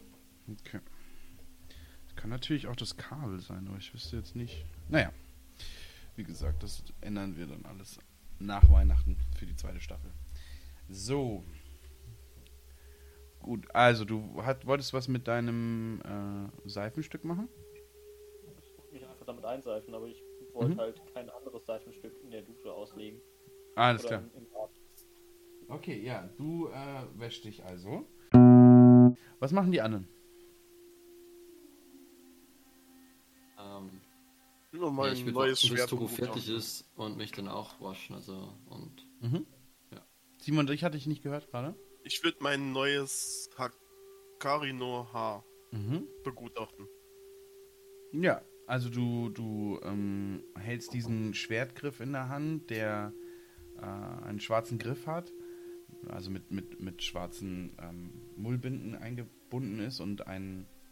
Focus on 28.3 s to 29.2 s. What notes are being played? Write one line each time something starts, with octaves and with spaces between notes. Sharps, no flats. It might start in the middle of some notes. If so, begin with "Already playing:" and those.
B2